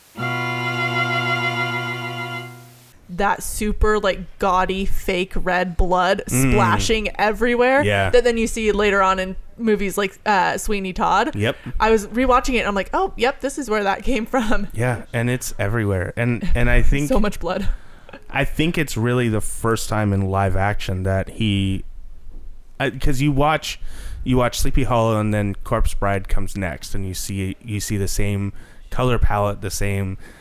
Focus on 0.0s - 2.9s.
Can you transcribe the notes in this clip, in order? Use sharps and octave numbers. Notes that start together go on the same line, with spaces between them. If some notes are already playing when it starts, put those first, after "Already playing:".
B2 F4 F5 B5 F6